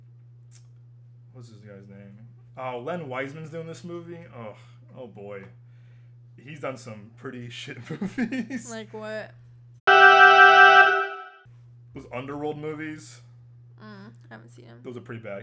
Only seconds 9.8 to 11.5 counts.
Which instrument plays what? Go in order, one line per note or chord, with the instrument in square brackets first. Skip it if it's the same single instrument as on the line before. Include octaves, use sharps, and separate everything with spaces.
[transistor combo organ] G4 E5 F#5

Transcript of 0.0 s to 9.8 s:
what's this guy's name? Oh, Len Wiseman's doing this movie. Oh, oh boy, he's done some pretty shit movies. Like what?